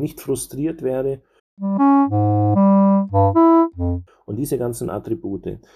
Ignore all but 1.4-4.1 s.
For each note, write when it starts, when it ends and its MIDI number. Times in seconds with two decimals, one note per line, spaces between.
1.61 1.76 55
1.79 2.04 61
2.09 2.55 44
2.55 3.01 55
3.12 3.28 43
3.35 3.62 64
3.76 3.96 41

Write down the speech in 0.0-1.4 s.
nicht frustriert werde